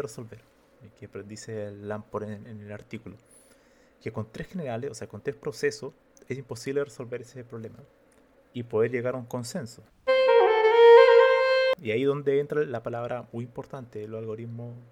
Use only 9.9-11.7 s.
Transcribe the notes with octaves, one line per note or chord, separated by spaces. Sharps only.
C5
A#4
F#4
A4
A4
A#4
C5
A#4
C5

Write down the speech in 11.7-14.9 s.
Y ahí donde entra la palabra muy importante de los algoritmos